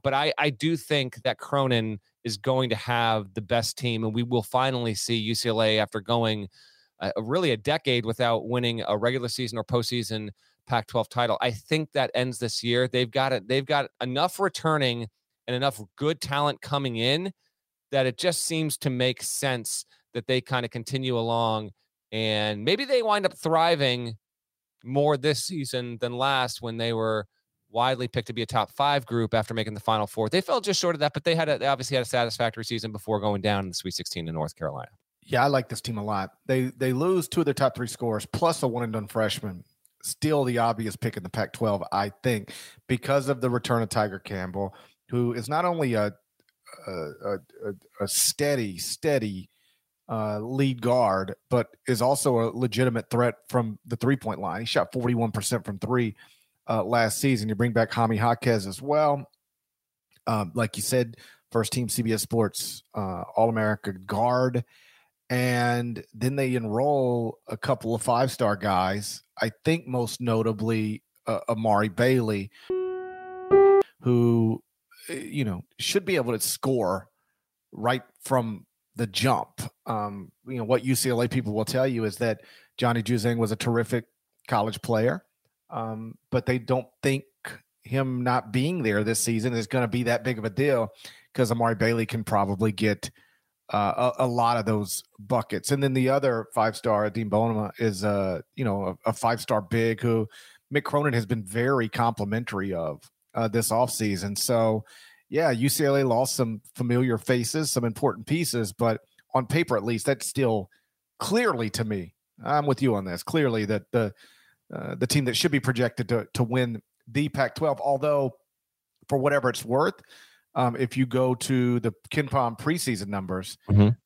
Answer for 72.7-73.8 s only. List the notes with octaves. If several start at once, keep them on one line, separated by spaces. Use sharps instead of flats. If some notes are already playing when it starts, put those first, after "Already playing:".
Already playing: F#4
G4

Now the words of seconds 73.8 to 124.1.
who, uh, you know, should be able to score right from the jump. Um, you know, what UCLA people will tell you is that Johnny Juzang was a terrific college player, um, but they don't think him not being there this season is going to be that big of a deal because Amari Bailey can probably get uh, a, a, lot of those buckets. And then the other five star, Dean Bonema, is uh, you know a, a five star big who Mick Cronin has been very complimentary of uh, this offseason. So yeah, UCLA lost some familiar faces, some important pieces, but on paper at least, that's still clearly to me. I'm with you on this. Clearly, that the uh, the team that should be projected to to win the Pac-12. Although, for whatever it's worth, um, if you go to the KenPom preseason numbers, mm-hmm.